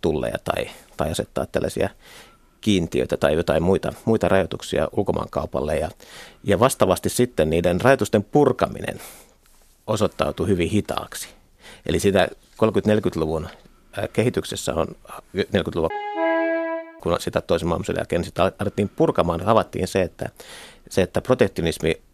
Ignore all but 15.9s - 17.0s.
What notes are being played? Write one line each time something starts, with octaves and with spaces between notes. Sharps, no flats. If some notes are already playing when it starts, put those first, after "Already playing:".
Already playing: G#4
E4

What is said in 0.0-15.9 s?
tulleja tai, tai asettaa tällaisia kiintiöitä tai jotain muita, muita rajoituksia ulkomaankaupalle. Ja, ja vastaavasti sitten niiden rajoitusten purkaminen osoittautui hyvin hitaaksi. Eli sitä 30-40-luvun kehityksessä on 40-luvulla,